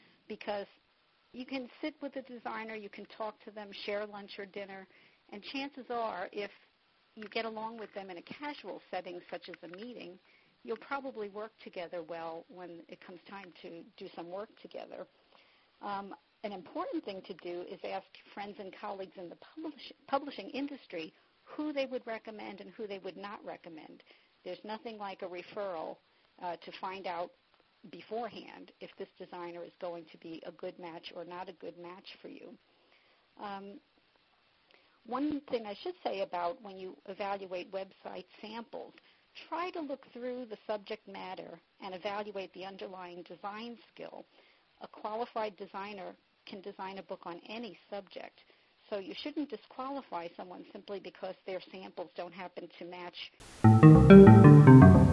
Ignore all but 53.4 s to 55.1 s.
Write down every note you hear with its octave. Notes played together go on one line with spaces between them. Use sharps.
A2
D#3
C2
G3
A2
D3
C3
F#2
D2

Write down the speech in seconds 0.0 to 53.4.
because you can sit with a designer, you can talk to them, share lunch or dinner, and chances are, if you get along with them in a casual setting such as a meeting, you'll probably work together well when it comes time to do some work together. Um, an important thing to do is ask friends and colleagues in the publish- publishing industry who they would recommend and who they would not recommend. There's nothing like a referral uh, to find out beforehand if this designer is going to be a good match or not a good match for you. Um, one thing I should say about when you evaluate website samples, try to look through the subject matter and evaluate the underlying design skill. A qualified designer can design a book on any subject. So you shouldn't disqualify someone simply because their samples don't happen to match